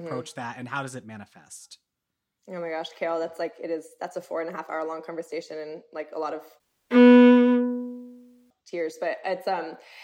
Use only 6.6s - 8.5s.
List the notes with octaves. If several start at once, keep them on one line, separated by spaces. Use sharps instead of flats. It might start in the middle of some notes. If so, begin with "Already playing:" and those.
B3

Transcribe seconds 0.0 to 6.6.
approach that and how does it manifest? Oh my gosh, Cale, that's like it is that's a four and a half hour long conversation and like a lot of